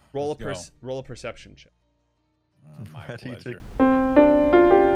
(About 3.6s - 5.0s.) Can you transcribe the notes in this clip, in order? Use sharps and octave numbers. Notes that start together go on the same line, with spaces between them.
C4
D4
F4
G4